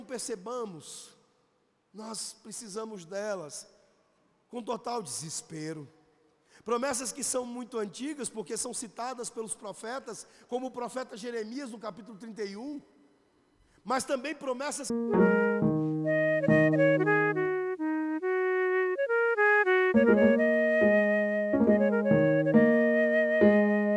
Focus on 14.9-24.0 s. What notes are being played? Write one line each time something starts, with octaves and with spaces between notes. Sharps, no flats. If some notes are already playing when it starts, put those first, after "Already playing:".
Already playing: A#3
G#4
F#3
G#3 A#4
D#3
D#5
C#5
D#3 D#5
D#5
C#5
F#4
G#4
F#4
D#4
F#4
C#5
A#4
G#4
F#4
A#3 C#5
G#3 A#4
C#5
A#3
D#5
G#3
C#4
A#3
G#3 D#5
C#5
A#4
C#5
D#3
C#5
A#3 D#5
G#3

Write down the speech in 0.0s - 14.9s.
percebamos, nós precisamos delas com total desespero. Promessas que são muito antigas, porque são citadas pelos profetas, como o profeta Jeremias no capítulo 31 mas também promessas